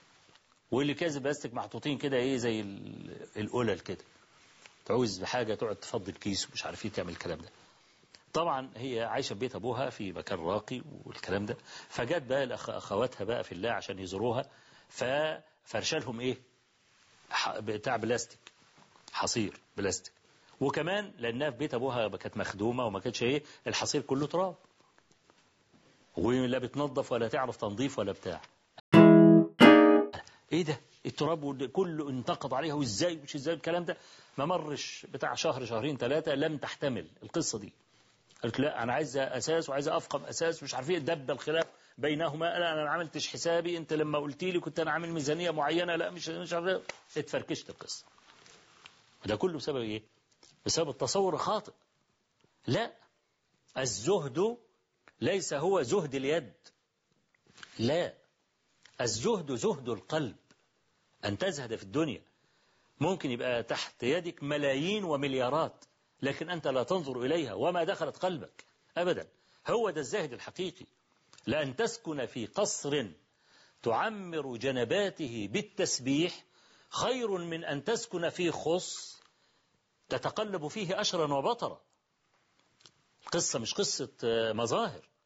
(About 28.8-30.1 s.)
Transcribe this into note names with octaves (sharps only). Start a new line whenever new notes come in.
E3 G#3
A#3 D4 D#4 G#4